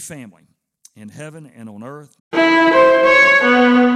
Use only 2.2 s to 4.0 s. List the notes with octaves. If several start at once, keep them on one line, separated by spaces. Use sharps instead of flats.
E4
C5
C#5
B3